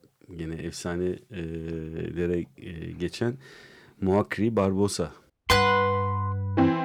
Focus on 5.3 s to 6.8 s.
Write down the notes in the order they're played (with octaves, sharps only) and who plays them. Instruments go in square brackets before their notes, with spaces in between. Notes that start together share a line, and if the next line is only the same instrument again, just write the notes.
[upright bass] G2 [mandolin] B4 F#5 F#6 [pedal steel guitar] C6
[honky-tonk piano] E3 C4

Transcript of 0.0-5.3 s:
yine efsanelere e, geçen Muakri Barbosa